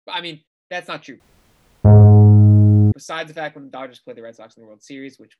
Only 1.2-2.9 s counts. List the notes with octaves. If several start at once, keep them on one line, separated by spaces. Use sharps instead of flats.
G#2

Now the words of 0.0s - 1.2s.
But I mean, that's not true.